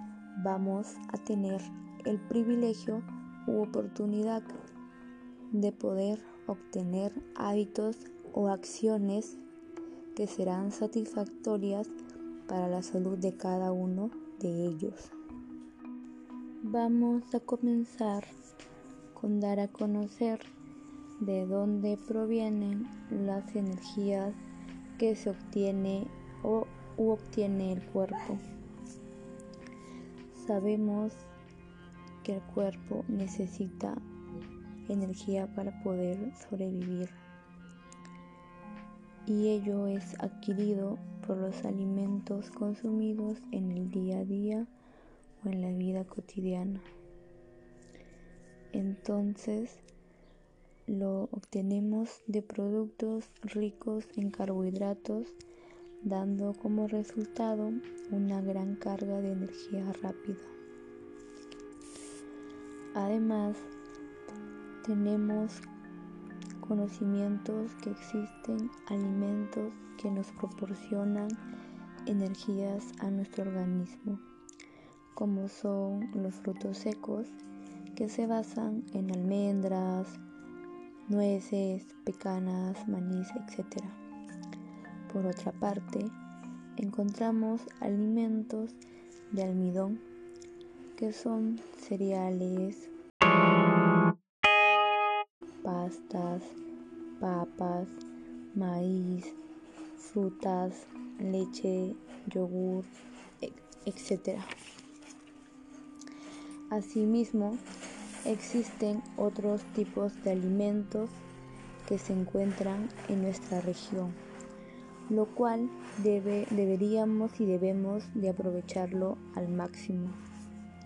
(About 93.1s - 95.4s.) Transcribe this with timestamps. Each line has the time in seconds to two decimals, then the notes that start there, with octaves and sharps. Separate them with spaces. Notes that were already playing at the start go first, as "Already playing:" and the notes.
93.22 E3 F3 G3 G#3 C#5
94.44 G#4 D#5